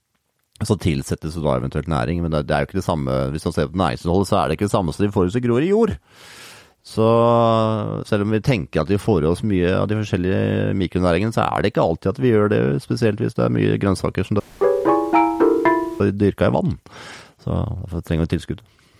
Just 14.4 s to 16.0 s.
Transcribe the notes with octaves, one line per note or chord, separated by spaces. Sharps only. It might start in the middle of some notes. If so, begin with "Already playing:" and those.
G4 G#4 B4 C#5
E4 F4 G#4 D5 G#5 C#6
E4 F5 G#5 A#5 E6 D7
D4 E4 F4 G4 A4 A#4
E4 F4 E5 B5 A6 C7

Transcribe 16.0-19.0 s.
er dyrka i vann. Så derfor trenger vi tilskudd.